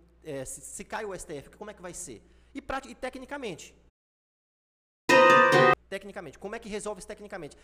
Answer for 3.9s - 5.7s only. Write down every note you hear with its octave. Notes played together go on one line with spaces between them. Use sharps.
B4 C5 D#5 A#5
D5
F#4 G4 C5 D#5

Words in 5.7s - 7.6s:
tecnicamente, como é que resolve isso tecnicamente?